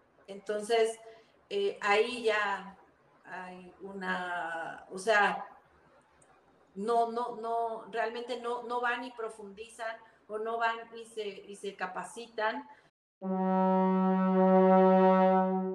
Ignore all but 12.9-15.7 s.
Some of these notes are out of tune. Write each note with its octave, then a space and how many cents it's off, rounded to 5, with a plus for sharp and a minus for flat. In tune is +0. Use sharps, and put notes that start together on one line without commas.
F#3 +25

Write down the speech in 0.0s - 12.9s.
Entonces, eh, ahí ya hay una, o sea, no, no, no, realmente no, no van y profundizan o no van y se, y se capacitan,